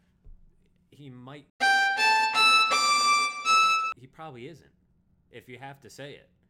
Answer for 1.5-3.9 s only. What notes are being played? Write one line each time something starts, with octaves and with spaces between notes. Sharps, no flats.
G5
A5
E6
D6
E6